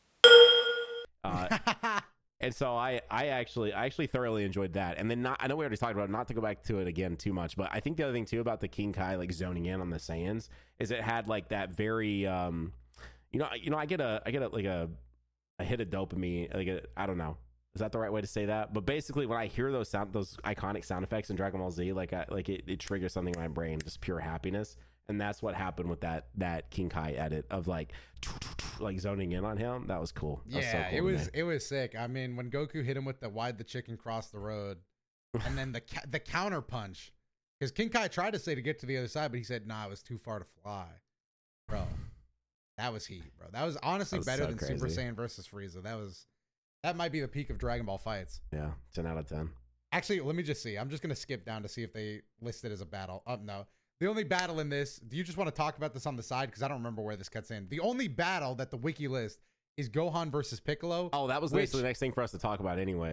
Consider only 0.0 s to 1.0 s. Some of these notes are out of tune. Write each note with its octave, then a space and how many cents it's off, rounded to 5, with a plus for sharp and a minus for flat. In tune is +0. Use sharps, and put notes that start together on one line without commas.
A#4 +30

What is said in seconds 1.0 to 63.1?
Uh, and so I, I actually, I actually thoroughly enjoyed that. And then not, I know we already talked about it, not to go back to it again too much, but I think the other thing too about the King Kai like zoning in on the Saiyans is it had like that very, um, you know, you know, I get a, I get a like a, a hit of dopamine, like a, I don't know, is that the right way to say that? But basically, when I hear those sound, those iconic sound effects in Dragon Ball Z, like I, like it, it triggers something in my brain, just pure happiness. And that's what happened with that that King Kai edit of like like zoning in on him. That was cool. That was so yeah, cool it was it was sick. I mean, when Goku hit him with the why'd the chicken cross the road, and then the ca- the counter punch, because King Kai tried to say to get to the other side, but he said, "Nah, it was too far to fly." Bro, that was heat, bro. That was honestly That was better so than Super. Saiyan versus Frieza. That was that might be the peak of Dragon Ball fights. yeah, ten out of ten. Actually, let me just see. I'm just gonna skip down to see if they list it as a battle. Oh no. The only battle in this, do you just want to talk about this on the side? Because I don't remember where this cuts in. The only battle that the wiki list is Gohan versus Piccolo. Oh, that was Which- basically the next thing for us to talk about anyway.